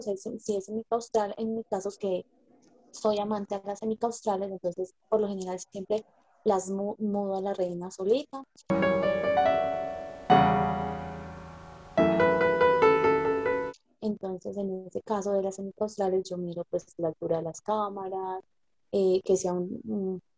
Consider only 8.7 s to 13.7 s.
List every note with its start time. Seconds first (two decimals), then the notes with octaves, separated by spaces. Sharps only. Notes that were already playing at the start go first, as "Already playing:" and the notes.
Already playing: F#2 E3 G3 C#5
8.82 C#5
9.03 D5
9.24 D5
9.37 F#5
9.46 E5
10.30 E2 C#3 G3 F#5
11.97 F#2 E3 A3 E5
12.20 B4
12.41 B4
12.61 B4
12.82 A4
13.04 A4
13.25 A4
13.46 B4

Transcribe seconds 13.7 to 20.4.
Entonces, en ese caso de las semicostrales, yo miro pues la altura de las cámaras, eh, que sea un,